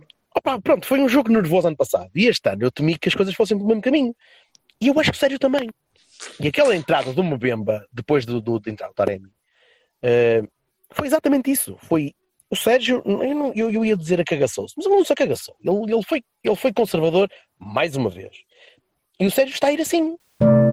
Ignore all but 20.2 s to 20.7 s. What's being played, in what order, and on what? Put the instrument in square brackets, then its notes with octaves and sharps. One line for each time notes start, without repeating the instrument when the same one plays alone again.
[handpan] C3 E3 A3 D5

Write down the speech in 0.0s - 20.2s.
opa, pronto, foi um jogo nervoso ano passado. E este ano eu temi que as coisas fossem pelo mesmo caminho. E eu acho que sério também. E aquela entrada do Mbemba, depois do, do, de entrar o Taremi, eh, foi exatamente isso. Foi o Sérgio, eu, não- eu- eu ia dizer acagaçou-se, mas ele não se acagaçou. Ele, ele, foi, ele foi conservador mais uma vez. E o Sérgio está a ir assim.